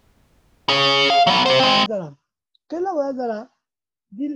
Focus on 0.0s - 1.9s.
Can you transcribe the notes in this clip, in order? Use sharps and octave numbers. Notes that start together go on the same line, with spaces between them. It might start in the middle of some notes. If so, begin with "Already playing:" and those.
G#4 C#5
F5
F#3 B3
G4 C5
G#3 C4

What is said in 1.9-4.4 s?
Zaram. ¿Qué es la Abodaz Dara? Di-